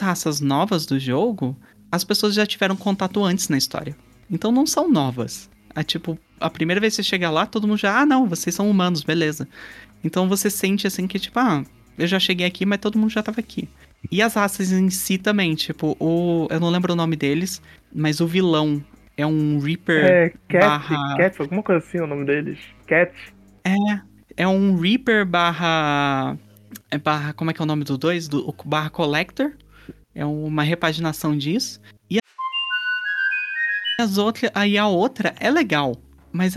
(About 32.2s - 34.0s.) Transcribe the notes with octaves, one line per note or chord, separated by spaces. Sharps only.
C6
F7
F#6
G#6
G6
D#7
A#6
G#6
F#7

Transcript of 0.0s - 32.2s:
raças novas do jogo, as pessoas já tiveram contato antes na história. Então não são novas. É tipo, a primeira vez que você chega lá, todo mundo já, ah, não, vocês são humanos, beleza. Então você sente assim que, tipo, ah, eu já cheguei aqui, mas todo mundo já tava aqui. E as raças em si também, tipo, o. Eu não lembro o nome deles, mas o vilão é um Reaper. É, Cat, barra- Cat, alguma coisa assim o nome deles. Cat. É, é um Reaper barra. É barra. Como é que é o nome do dois? Do, o barra Collector. É uma repaginação disso. E